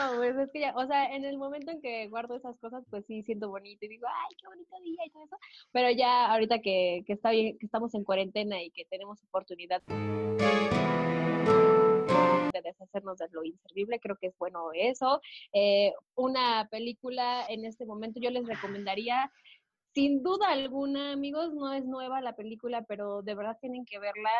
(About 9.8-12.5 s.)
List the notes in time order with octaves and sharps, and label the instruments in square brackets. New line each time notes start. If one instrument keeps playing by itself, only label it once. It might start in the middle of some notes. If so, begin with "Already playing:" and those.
[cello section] G#2 [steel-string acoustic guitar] A4
[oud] G#3 F4 [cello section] G#4 C#5 D5
[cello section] C3 E3 G#3 [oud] F3 E4 [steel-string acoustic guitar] B3
[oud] D3 F#3 A3 [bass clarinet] A4
[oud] C3 F#3 [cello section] F3 D4 [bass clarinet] C5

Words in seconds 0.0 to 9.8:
No, pues es que ya, o sea, en el momento en que guardo esas cosas, pues sí siento bonito y digo, ay, qué bonito día y todo eso. Pero ya ahorita que, que está bien, que estamos en cuarentena y que tenemos oportunidad